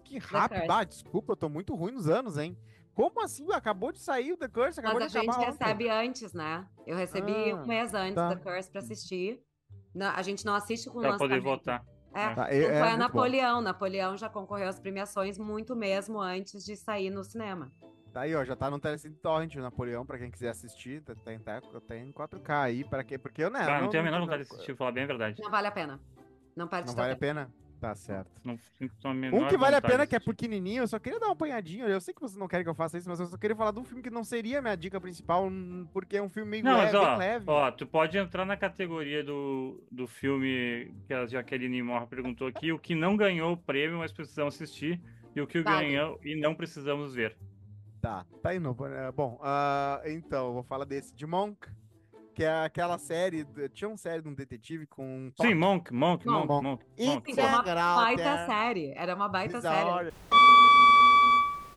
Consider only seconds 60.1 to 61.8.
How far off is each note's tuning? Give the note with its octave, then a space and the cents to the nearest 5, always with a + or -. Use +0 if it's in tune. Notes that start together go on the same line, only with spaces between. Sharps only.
D6 -35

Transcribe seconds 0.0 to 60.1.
Que rápido. Ah, desculpa, eu tô muito ruim nos anos, hein? Como assim? Acabou de sair o The Curse, acabou Mas de a gente acabar ontem. recebe antes, né? Eu recebi Ah, um mês antes tá. da Curse pra assistir. A gente não assiste com Pra poder votar. É, Tá, não é- é foi a muito bom. Napoleão. Napoleão já concorreu às premiações muito mesmo antes de sair no cinema. Tá aí, ó, já tá no Telecine Torrent, o Napoleão, pra quem quiser assistir, tá, tá, em- tá, tá em 4K aí, pra quê? Porque eu, né, Cara, não, tenho a menor não- vontade de assistir, falar bem a verdade. Não vale a pena. Não Não vale a pena? Tá certo. Não menor Um que vale a pena, que é pequenininho, eu só queria dar uma apanhadinha. Eu sei que vocês não querem que eu faça isso, mas eu só queria falar de um filme que não seria minha dica principal, hum, porque é um filme meio Não, mas leve, bem ó, leve. ó, tu pode entrar na categoria do, do filme que a Jaqueline Morra perguntou aqui, o que não ganhou o prêmio, mas precisamos assistir, e o que Vale. ganhou e não precisamos ver. Tá, tá indo. é, Bom, ah, então, eu vou falar desse, de Monk, que é aquela série, tinha uma série de um detetive com... Sim, Monk, Monk, Monk, Monk. Monk. Monk. Foi uma Integral, baita né? série. Era uma baita série.